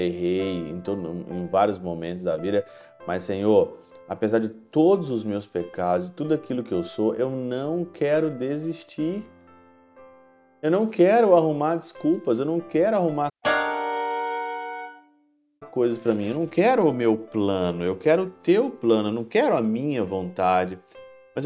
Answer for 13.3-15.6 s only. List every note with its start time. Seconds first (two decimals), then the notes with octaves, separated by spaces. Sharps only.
13.45 D4 G4 A#4 C#5 D#5 F5 F#5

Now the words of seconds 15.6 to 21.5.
coisas para mim, eu não quero o meu plano, eu quero o teu plano, eu não quero a minha vontade, mas